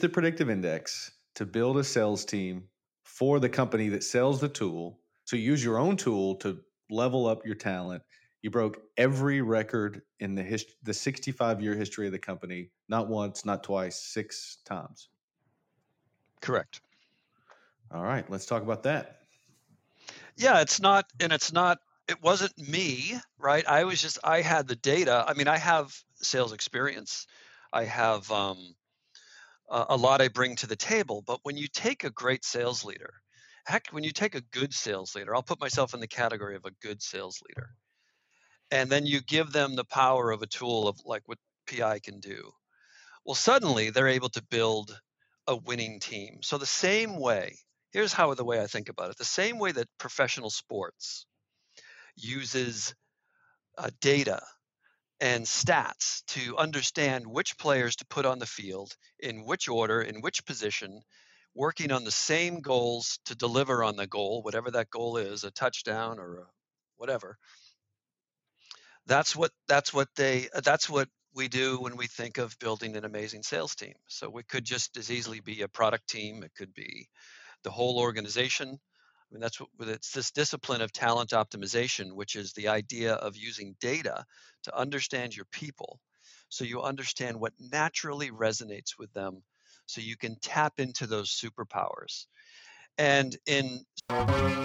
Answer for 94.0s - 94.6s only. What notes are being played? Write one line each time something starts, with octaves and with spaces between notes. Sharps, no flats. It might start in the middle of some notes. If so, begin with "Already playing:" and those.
A#2
G#2
F#2 C3
F#2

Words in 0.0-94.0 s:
the predictive index to build a sales team for the company that sells the tool. So you use your own tool to level up your talent. You broke every record in the hist- the 65 year history of the company, not once, not twice, six times. Correct. All right, let's talk about that. Yeah, it's not, and it's not, it wasn't me, right? I was just, I had the data. I mean, I have sales experience. I have um, a, a lot I bring to the table. But when you take a great sales leader, heck, when you take a good sales leader, I'll put myself in the category of a good sales leader, and then you give them the power of a tool of like what PI can do. Well, suddenly they're able to build a winning team. So the same way here's how the way I think about it the same way that professional sports uses uh, data and stats to understand which players to put on the field, in which order, in which position, working on the same goals to deliver on the goal, whatever that goal is, a touchdown or a whatever. That's what that's what they that's what we do when we think of building an amazing sales team. So we could just as easily be a product team, it could be the whole organization. I mean, that's what it's this discipline of talent optimization, which is the idea of using data to understand your people so you understand what naturally resonates with them so you can tap into those superpowers and in